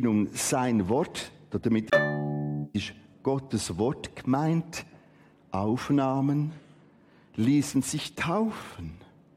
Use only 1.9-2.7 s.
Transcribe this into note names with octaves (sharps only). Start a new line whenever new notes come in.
D2 D5